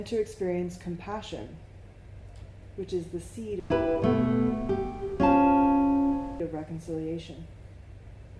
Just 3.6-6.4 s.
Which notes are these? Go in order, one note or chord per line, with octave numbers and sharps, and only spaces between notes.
E4 G4 B4
B2 A3 B3
G4
C#4 F4 C5 A5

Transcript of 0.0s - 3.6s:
to experience compassion, which is the seed